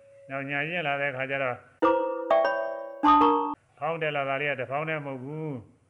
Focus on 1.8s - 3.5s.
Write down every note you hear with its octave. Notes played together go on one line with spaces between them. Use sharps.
E4 B4 C5 A#5 D6
D5 E5 G5 C#6
C#5 B5
D4 A5 C6 D6 D#6
D4 A#4 A#5 C#6